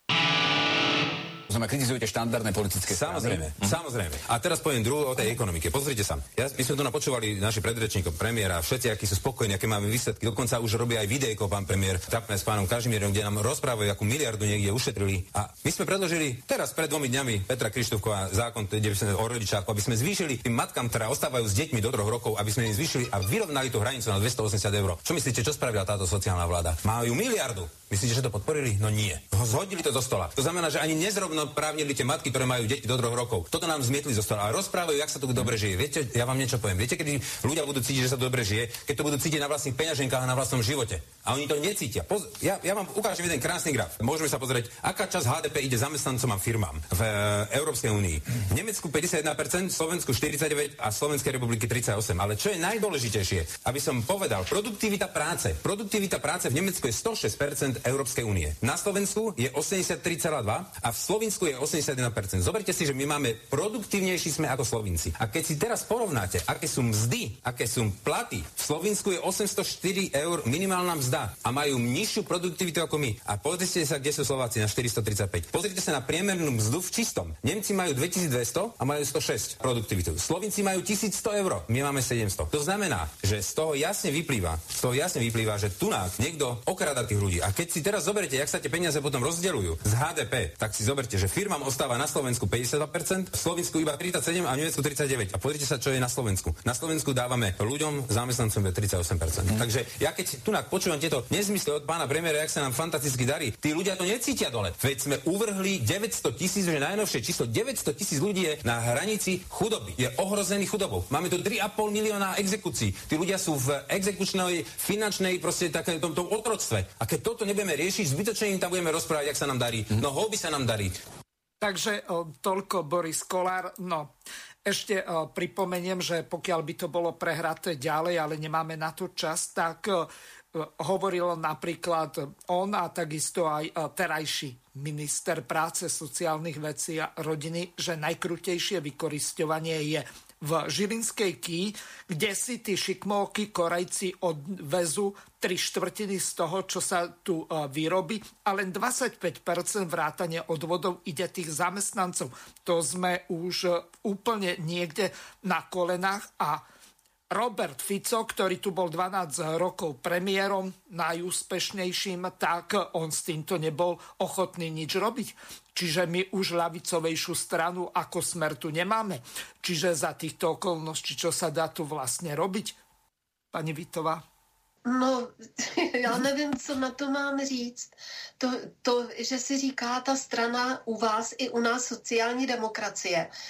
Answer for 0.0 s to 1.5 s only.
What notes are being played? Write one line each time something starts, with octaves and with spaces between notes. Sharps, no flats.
D3 E3